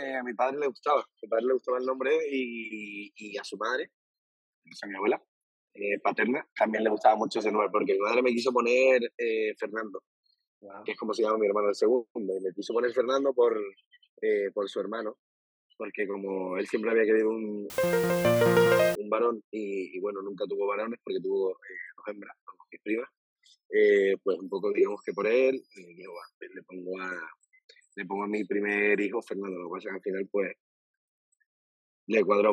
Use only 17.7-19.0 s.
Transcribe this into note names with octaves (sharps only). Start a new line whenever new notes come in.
C5
F3
A#4
F3
C5
A#2 D5
F3 A#4
A#4
F3
C5
D#5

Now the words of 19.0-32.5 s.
un varón y, bueno, nunca tuvo varones porque tuvo eh, dos hembras, como mis primas, eh, pues un poco digamos que por él, pues le pongo a le pongo a mi primer hijo Fernando, lo que pasa es que al final pues le cuadró